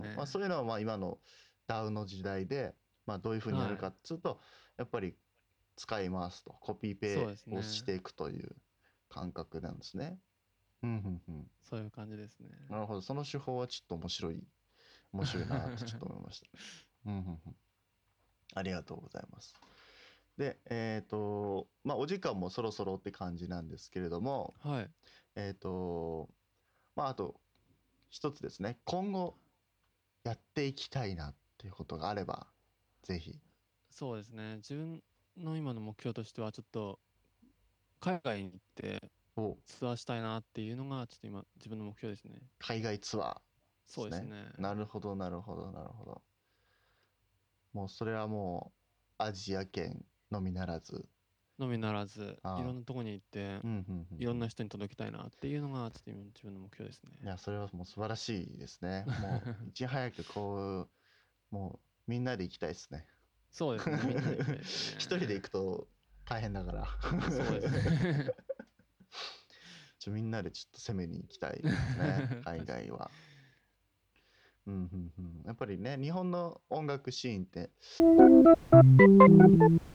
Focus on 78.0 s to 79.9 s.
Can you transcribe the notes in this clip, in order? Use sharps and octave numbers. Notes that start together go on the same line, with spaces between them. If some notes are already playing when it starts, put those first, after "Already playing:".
Already playing: E4
C4 F#4 F#5
E4 E5
C3 E4 E5
G3 B4 B5
C5 C6
E3
F#4 F#5
E3
A4 A5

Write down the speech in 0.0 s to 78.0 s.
ねまあ、そういうのはまあ今の DAO の時代で、まあ、どういうふうにやるかっつうと、やっぱり使い回すとコピペをしていくという感覚なんですね。うんうんうん、そういう感じですね。なるほど。その手法はちょっと面白い面白いなってちょっと思いました。うんうんうん、ありがとうございます。でえっ、とまあお時間もそろそろって感じなんですけれどもはい。えっ、とまああと一つですね。今後やっていきたいなっていうことがあればぜひ。そうですね。自分の今の目標としてはちょっと海外に行ってお。ツアーしたいなっていうのがちょっと今自分の目標ですね。海外ツアーそうですね。なるほどなるほどなるほど。もうそれはもうアジア圏のみならず、のみならずいろんなとこに行ってうんうんうん、いろんな人に届けたいなっていうのがちょっと今自分の目標ですね。いやそれはもう素晴らしいですね。もういち早くこうもうみんなで行きたいですね。そうですね。みんなで行きたいですね。一人で行くと大変だから。そうですね。ちょみんなでちょっと攻めに行きたいですね 海外は。うんうんうん、やっぱりね日本の音楽シーンって